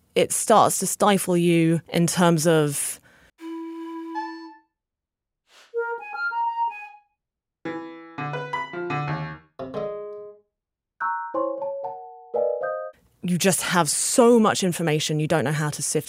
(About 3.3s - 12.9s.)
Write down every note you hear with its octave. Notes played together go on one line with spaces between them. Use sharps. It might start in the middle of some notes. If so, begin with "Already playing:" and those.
E4
A5
A#4
G#5
F6
A#5
A#5
G#5
E3
D3
B4
B5
F3
D3
D#2
C3
D3 G#3 D#5
A#5 C#6 E6 F#6 G6
E4 C5 C#5 G#5 C6 C#6
C#5 A5
A#4 F#5 A5
A#4 B4 D5 D#5 F5 G#5
C5 D#5 F5 D#6 G6